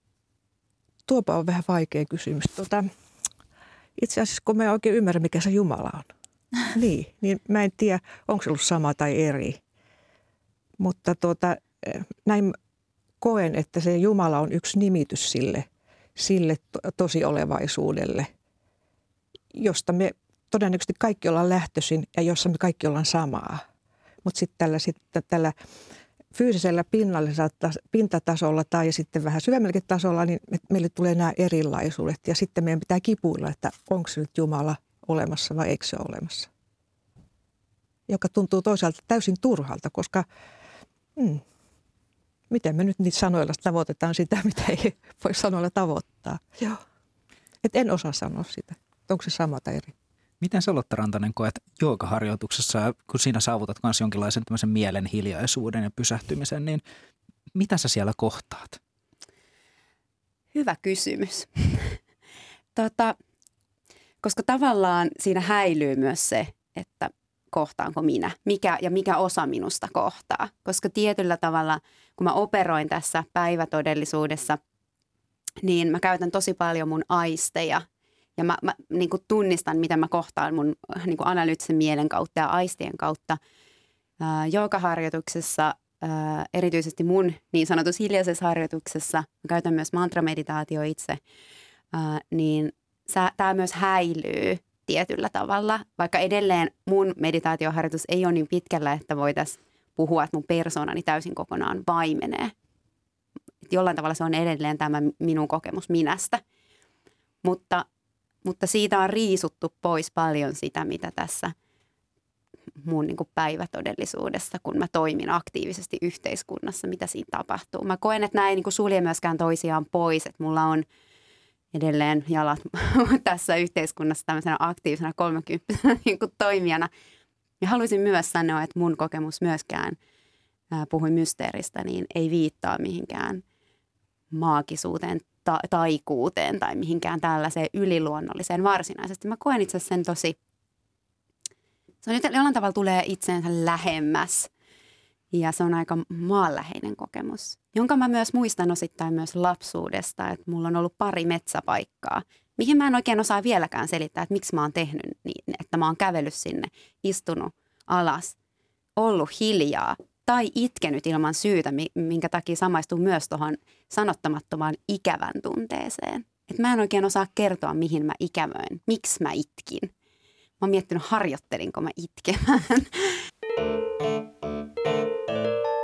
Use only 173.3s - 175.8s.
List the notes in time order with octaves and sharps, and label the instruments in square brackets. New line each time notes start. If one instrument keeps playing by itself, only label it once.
[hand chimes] A4
A#4
[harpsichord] D2 [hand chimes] A4 C5
[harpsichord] D3 A3
D2
[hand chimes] A#4
[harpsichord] D3 A3 [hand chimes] A4 C5
[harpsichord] A2 [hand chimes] D5
[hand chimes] C5
A#4 D5
A5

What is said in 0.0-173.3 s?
Tuopa on vähän vaikea kysymys. Tuota, itse asiassa kun mä oikein ymmärrä, mikä se Jumala on, niin, niin mä en tiedä, onko se ollut sama tai eri. Mutta tuota, näin koen, että se Jumala on yksi nimitys sille, sille tosi olevaisuudelle, josta me todennäköisesti kaikki ollaan lähtöisin ja jossa me kaikki ollaan samaa. Mutta sitten tällä, sit, tällä fyysisellä pinnallisella pintatasolla tai sitten vähän syvemmälläkin tasolla, niin meille tulee nämä erilaisuudet. Ja sitten meidän pitää kipuilla, että onko se nyt Jumala olemassa vai eikö se ole olemassa. Joka tuntuu toisaalta täysin turhalta, koska hmm, miten me nyt niitä sanoilla tavoitetaan sitä, mitä ei voi sanoilla tavoittaa. Joo. Et en osaa sanoa sitä. Onko se sama tai eri? Miten sä Lotta Rantanen koet joogaharjoituksessa, kun siinä saavutat myös jonkinlaisen tämmöisen mielen hiljaisuuden ja pysähtymisen, niin mitä sä siellä kohtaat? Hyvä kysymys. tota, koska tavallaan siinä häilyy myös se, että kohtaanko minä, mikä ja mikä osa minusta kohtaa. Koska tietyllä tavalla, kun mä operoin tässä päivätodellisuudessa, niin mä käytän tosi paljon mun aisteja ja mä, mä niin kuin tunnistan, mitä mä kohtaan mun niin kuin analyyttisen mielen kautta ja aistien kautta. Ää, joogaharjoituksessa, ää, erityisesti mun niin sanotussa hiljaisessa harjoituksessa, mä käytän myös mantrameditaatio itse, niin tämä myös häilyy tietyllä tavalla, vaikka edelleen mun meditaatioharjoitus ei ole niin pitkällä, että voitaisiin puhua, että mun persoonani täysin kokonaan vaimenee. Et jollain tavalla se on edelleen tämä minun kokemus minästä. Mutta mutta siitä on riisuttu pois paljon sitä, mitä tässä mun niin päivätodellisuudessa, kun mä toimin aktiivisesti yhteiskunnassa, mitä siinä tapahtuu. Mä koen, että näin niin sulje myöskään toisiaan pois, että mulla on edelleen jalat tässä yhteiskunnassa tämmöisenä aktiivisena 30 niin toimijana. Ja haluaisin myös sanoa, että mun kokemus myöskään, puhuin mysteeristä, niin ei viittaa mihinkään maagisuuteen ta- taikuuteen tai mihinkään tällaiseen yliluonnolliseen varsinaisesti. Mä koen itse sen tosi, se on jollain tavalla tulee itseensä lähemmäs ja se on aika maanläheinen kokemus, jonka mä myös muistan osittain myös lapsuudesta, että mulla on ollut pari metsäpaikkaa, mihin mä en oikein osaa vieläkään selittää, että miksi mä oon tehnyt niin, että mä oon kävellyt sinne, istunut alas, ollut hiljaa, tai itkenyt ilman syytä, minkä takia samaistuu myös tuohon sanottamattomaan ikävän tunteeseen. Et mä en oikein osaa kertoa, mihin mä ikävöin, miksi mä itkin. Mä oon miettinyt, harjoittelinko mä itkemään.